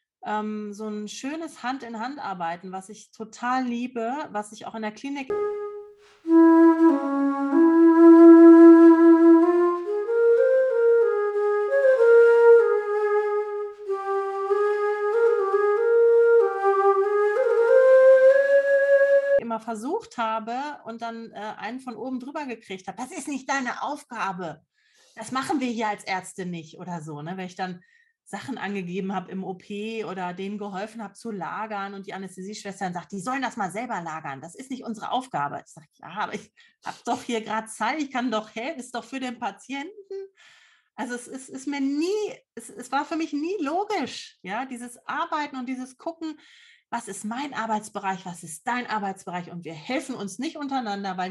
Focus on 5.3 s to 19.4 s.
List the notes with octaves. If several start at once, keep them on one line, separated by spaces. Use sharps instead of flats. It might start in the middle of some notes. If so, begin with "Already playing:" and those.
Already playing: G#4
E4
E4
C#4
E4
F4
G#4
A#4
C5
A#4
G#4
G#4
C#5
C5
A#4
G#4
G4
G#4
A#4
G#4
G4
G#4
A#4
G4
G#4
C5
A#4
G#4
A#4
C5
C#5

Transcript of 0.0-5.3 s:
ähm, so ein schönes Hand-in-Hand-Arbeiten, was ich total liebe, was ich auch in der Klinik